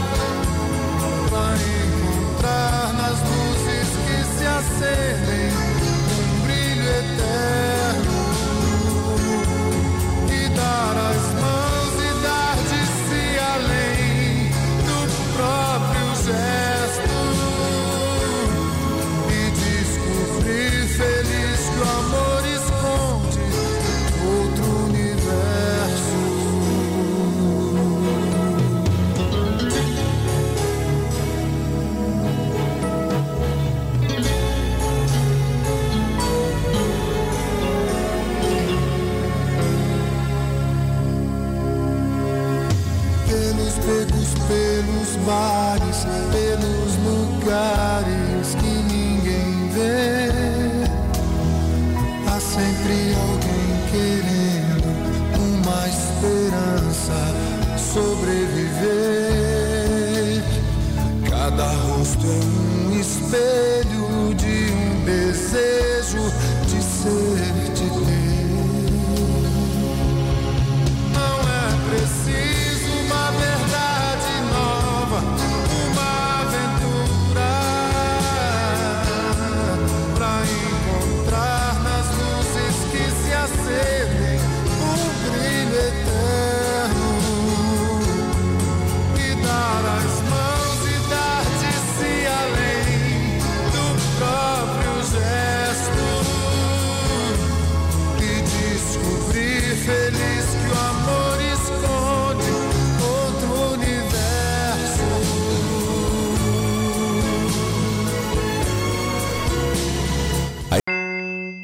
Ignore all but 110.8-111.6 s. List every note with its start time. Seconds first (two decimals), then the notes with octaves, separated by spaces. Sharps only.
110.87 F#3 C7 E7
111.20 C7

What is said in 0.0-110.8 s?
para encontrar nas luzes que se acendem um brilho eterno e dar as mãos mares, pelos lugares que ninguém vê. Há sempre alguém querendo uma esperança sobreviver. Cada rosto é um espelho de um desejo de ser, A